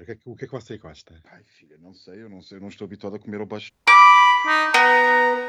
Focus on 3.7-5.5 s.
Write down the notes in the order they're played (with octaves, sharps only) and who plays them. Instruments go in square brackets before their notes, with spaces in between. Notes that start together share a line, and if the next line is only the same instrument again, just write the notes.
[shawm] B5 [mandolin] D6
[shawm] D#4
[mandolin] B3 [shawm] A#5